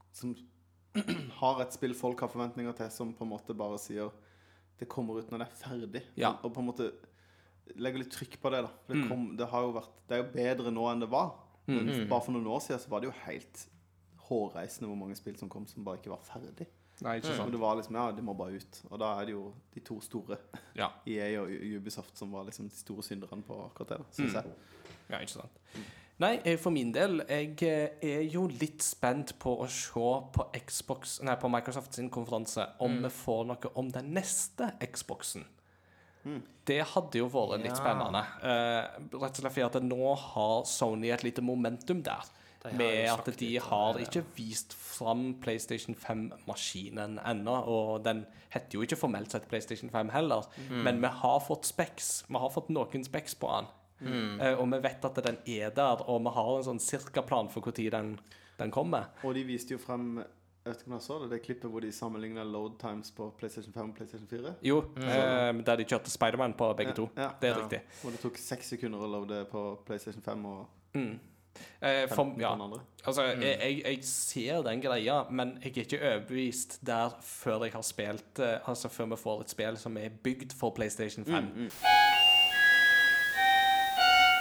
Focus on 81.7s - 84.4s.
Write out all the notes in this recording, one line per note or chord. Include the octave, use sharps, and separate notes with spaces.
F#5 G#5
F7
G#6 B6
G5 A#6
F#5 F6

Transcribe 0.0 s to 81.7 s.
som har et spill folk har forventninger til, som på en måte bare sier det kommer ut når det er ferdig. Ja. Og på en måte legger litt trykk på det. da det, kom, det, vært, det er jo bedre nå enn det var. Men bare for noen år siden så var det jo helt hårreisende hvor mange spill som kom som bare ikke var ferdig. Nei, ikke Og sant? det var liksom, ja, det må bare ut. Og da er det jo de to store, Ja. EA og Ubisoft, som var liksom de store synderne på akkurat det, syns jeg. Ja, ikke sant. Nei, eh, for min del, jeg eh, er jo litt spent på å se på Xbox Nei, på Microsoft sin konferanse om vi får noe om den neste Xboxen. Det hadde jo vært litt Ja. spennende. Uh, rett og slett fordi at nå har Sony et lite momentum der. Med at de litt har det, ikke vist fram PlayStation 5-maskinen ennå. Og den heter jo ikke formelt sett PlayStation 5 heller, Mm. men vi har fått specs. Vi har fått noen specs på den. Mm. Eh, og vi vet at den er der, og vi har en sånn cirka plan for når den, den kommer. Og de viste jo frem jeg vet ikke om jeg så det, det klippet hvor de sammenligna load times på PlayStation 5 og PlayStation 4. Jo, eh, der de kjørte Spiderman på begge Ja, to. ja. Det er Ja. riktig. Og det tok seks sekunder å loade på PlayStation 5 og 15 for, ja. Altså, jeg, jeg, jeg ser den greia, men jeg er ikke overbevist der før jeg har spilt eh, Altså før vi får et spill som er bygd for PlayStation 5.